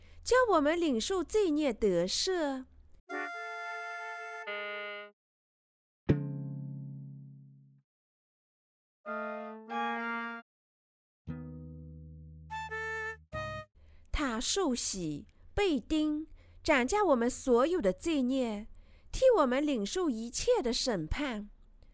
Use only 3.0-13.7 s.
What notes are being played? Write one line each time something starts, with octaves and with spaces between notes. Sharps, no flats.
D4 F#4 G#4 F5
A4
G#3
C#3 F3 G#3 C4
A3 D#5 F5
A#3 G#5
F5
D#2 D#3 B3
A5
A4
C2 G#2 D#5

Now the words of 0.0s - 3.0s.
教我们领受罪孽得赦。